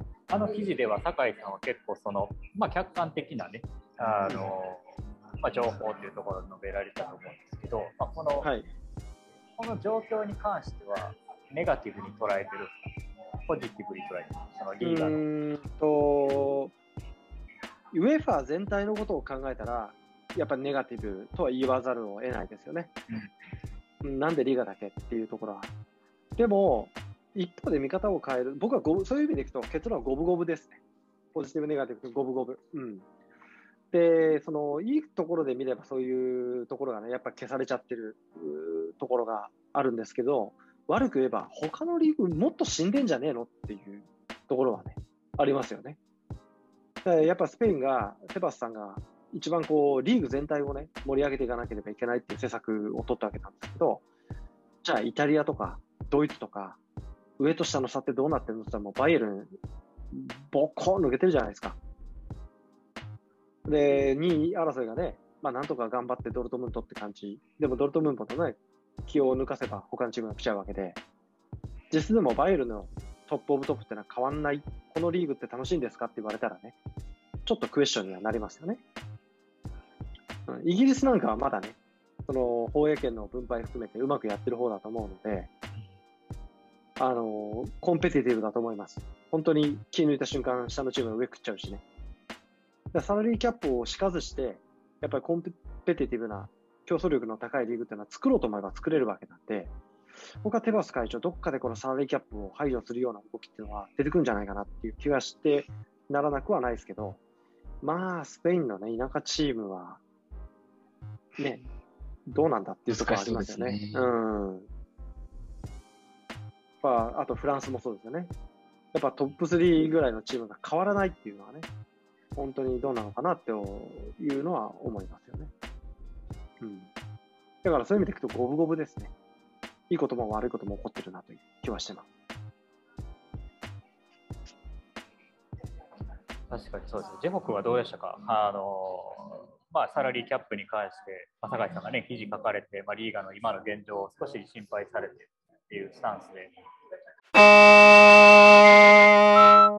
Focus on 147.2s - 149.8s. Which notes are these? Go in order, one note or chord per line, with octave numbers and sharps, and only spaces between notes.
G#3 E7
C7
E6